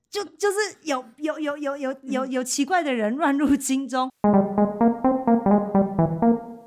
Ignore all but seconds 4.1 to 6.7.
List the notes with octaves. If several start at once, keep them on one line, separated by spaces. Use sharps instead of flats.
G#3
G3
G#3
A#3
C4
A#3
G3
G#3
G3
E3
A#3